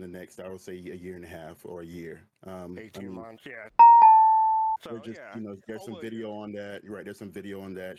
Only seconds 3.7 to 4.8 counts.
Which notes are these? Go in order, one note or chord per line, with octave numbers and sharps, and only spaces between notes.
A#5
A5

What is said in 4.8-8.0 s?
So, just, yeah. you know, there's some over a video on that. Right, there's some video on that.